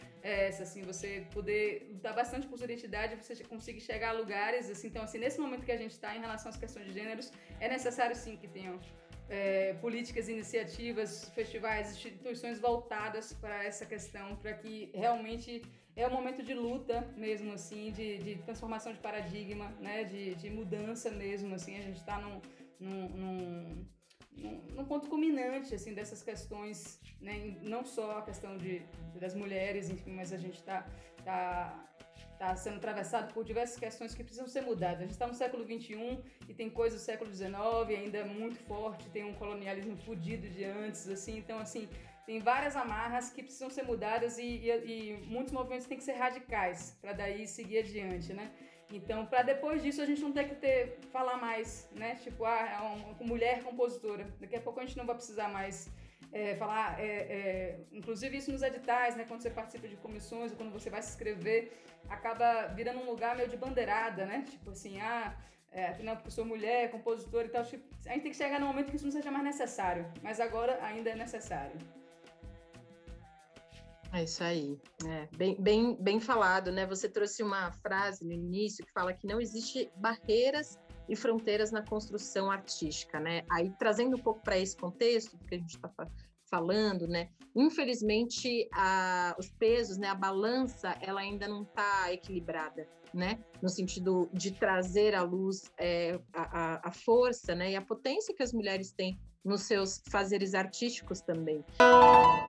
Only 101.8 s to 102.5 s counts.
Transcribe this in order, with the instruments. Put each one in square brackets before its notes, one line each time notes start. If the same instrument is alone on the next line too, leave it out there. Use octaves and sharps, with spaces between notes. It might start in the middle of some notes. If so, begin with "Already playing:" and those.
Already playing: [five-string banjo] B3 E4 B4 [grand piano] B5
[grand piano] B5
A5
B5
A5
B5